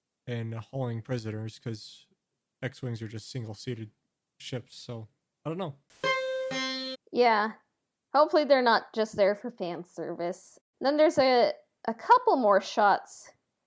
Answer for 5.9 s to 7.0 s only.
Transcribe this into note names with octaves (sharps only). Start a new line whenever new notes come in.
C5
C4